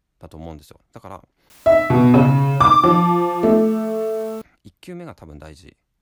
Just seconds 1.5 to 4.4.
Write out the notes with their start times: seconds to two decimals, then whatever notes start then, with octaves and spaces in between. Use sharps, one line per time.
1.66 E5
1.90 B2
2.14 C#3
2.60 D6
2.84 F3
3.43 A3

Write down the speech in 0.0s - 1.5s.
だと思うんですよだから